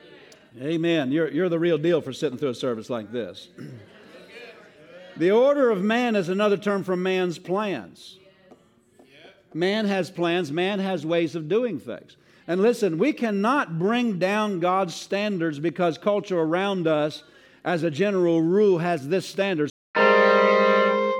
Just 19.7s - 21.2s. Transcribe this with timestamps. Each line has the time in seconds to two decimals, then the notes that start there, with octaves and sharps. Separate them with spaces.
19.96 G3 G#3 A#4 C5 D#5